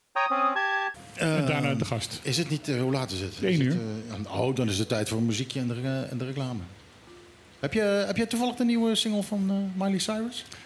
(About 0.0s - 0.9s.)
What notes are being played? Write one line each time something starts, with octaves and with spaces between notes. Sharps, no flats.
C#5 G5 A#5 D#6
C4 C#4
G4 A5 G#6